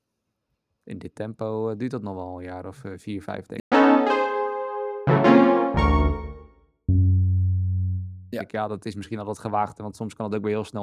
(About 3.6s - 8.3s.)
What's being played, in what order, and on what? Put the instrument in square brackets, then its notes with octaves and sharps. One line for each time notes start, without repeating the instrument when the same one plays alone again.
[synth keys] B3 C#4 D#4 A4
G#4 C5
C#3 E3 F#3 A3
A#3 C4 C#4 F4
A1 D2 A#4 C#6
F#2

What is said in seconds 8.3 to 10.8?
Ja. ik. Ja, dat is misschien al wat gewaagd, want soms kan het ook weer heel snel